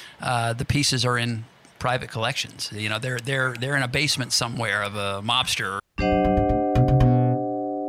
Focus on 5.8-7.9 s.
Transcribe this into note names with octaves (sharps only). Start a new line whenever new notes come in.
F#2 D4 G4 C5 D#5 F#5
F#2
G2
G#2
A2
B2
C3
B2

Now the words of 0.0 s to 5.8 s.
uh, the pieces are in private collections. You know, they're they're they're in a basement somewhere of a mobster.